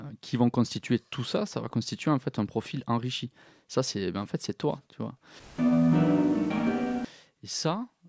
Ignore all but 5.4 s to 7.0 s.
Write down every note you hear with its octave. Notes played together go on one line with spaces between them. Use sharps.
E3 B3 D5
F#3 D4 D#4 A#4 B4 E5
A3
A#3 C#4 D#5 G5
B3 G4